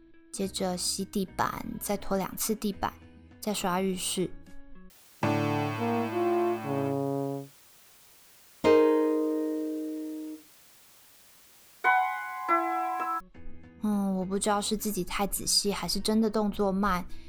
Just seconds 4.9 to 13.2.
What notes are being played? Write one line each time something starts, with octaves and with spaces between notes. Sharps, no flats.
A2 D3 D4
A#3
F4
C#3
D#4 G#4 A#4 C5 D#5
F#5 G#5 B5 C6
E4
E6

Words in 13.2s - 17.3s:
嗯，我不知道是自己太仔细，还是真的动作慢。